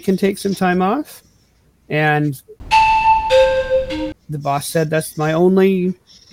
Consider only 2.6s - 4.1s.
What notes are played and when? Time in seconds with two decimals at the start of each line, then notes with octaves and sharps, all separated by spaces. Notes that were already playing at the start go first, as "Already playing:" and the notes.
2.72 A5
3.30 C5
3.90 D#4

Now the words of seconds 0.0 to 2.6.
can take some time off. And